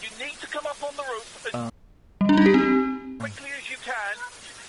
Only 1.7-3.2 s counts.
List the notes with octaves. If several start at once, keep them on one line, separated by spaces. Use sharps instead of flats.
G3
D4
D#4
G4
C4